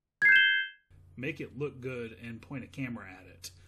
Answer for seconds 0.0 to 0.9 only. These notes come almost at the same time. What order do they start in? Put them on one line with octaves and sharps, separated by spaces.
G#6 C7 G6 E7 G7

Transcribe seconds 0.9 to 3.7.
make it look good and point a camera at it.